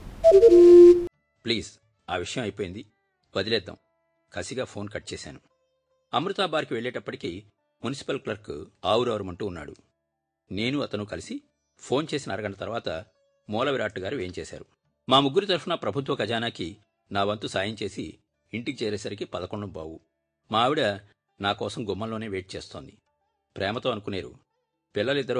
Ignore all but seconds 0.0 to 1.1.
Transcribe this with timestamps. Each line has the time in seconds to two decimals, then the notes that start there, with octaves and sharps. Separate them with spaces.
0.24 E5
0.33 G4
0.41 A#4
0.50 F4